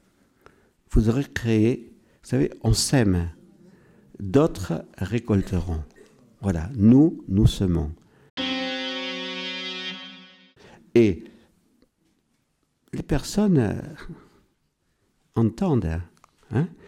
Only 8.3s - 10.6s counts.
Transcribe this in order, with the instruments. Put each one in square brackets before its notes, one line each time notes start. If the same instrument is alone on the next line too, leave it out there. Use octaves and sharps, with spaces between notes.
[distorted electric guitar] F#3 [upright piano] C4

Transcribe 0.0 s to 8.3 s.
vous aurez créé, vous savez, on sème, d'autres récolteront. Voilà, nous, nous semons.